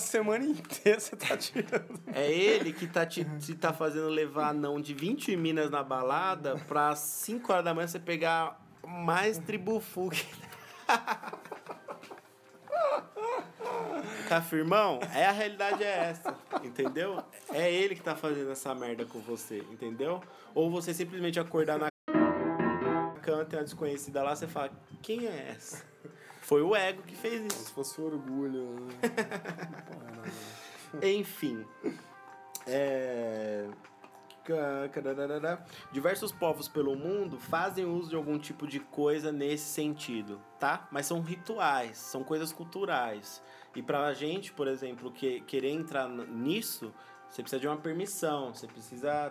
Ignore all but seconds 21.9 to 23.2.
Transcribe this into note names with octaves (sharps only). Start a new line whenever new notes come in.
D#4
F2 D4 E4
C3 E3
F2
C3 E3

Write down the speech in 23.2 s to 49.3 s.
cama, tem uma desconhecida lá, você fala, quem é essa? Foi o ego que fez isso. Se fosse orgulho. né? Enfim. É... Diversos povos pelo mundo fazem uso de algum tipo de coisa nesse sentido, tá? Mas são rituais, são coisas culturais. E pra gente, por exemplo, que, querer entrar nisso, você precisa de uma permissão, você precisa